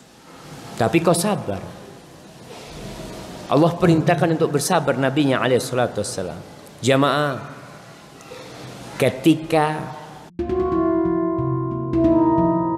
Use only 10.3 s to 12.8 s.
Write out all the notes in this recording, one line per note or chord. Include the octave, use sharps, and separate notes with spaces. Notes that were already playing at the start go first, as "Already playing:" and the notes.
Already playing: F3
A#3 F4
F#4
F4
F3 E4
F3
C3
A#3
E4
A#3 D#4
F3